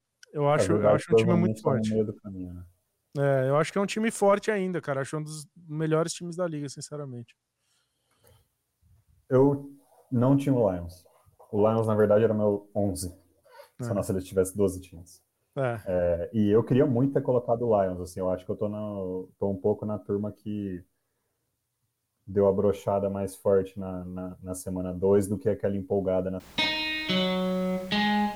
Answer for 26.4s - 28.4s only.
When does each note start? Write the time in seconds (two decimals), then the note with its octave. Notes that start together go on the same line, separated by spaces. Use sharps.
26.59 D#4
27.09 F#3
27.92 G#3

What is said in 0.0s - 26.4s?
eu acho, é, eu acho um time muito forte. Caminho, né? É, eu acho que é um time forte ainda, cara. Acho um dos melhores times da liga, sinceramente. Eu não tinha o Lions. O Lions, na verdade, era meu 11. Se a nossa lista tivesse 12 times. É. É, e eu queria muito ter colocado o Lions, assim, eu acho que eu tô, na, tô um pouco na turma que deu a brochada mais forte na, na, na semana 2 do que aquela empolgada na